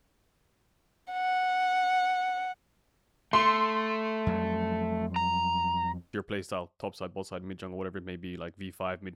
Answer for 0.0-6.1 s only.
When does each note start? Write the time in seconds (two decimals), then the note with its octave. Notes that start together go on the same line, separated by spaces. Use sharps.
1.12 F#5
3.33 A3 C6
4.26 F2 F#3 G3
5.16 A#5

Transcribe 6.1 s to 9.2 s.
your playstyle, top side, bot side, mid jungle, whatever it may be, like V5, mid